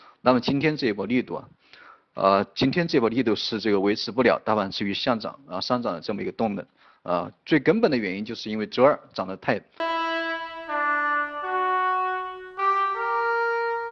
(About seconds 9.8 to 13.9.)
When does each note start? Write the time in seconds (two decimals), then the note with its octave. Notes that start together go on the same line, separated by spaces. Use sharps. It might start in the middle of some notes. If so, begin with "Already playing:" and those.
Already playing: E4
10.69 D4
11.44 F#4
12.58 G4
12.96 A#4